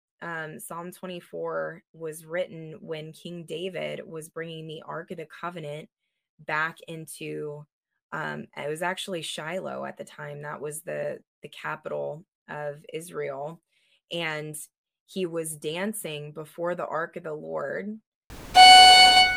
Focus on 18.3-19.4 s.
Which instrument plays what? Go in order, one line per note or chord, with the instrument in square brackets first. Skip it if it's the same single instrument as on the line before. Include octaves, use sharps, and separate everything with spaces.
[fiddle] F#5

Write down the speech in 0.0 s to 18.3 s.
Um, Psalm 24 was written when King David was bringing the Ark of the Covenant back into. Um, it was actually Shiloh at the time. That was the the capital of Israel, and he was dancing before the Ark of the Lord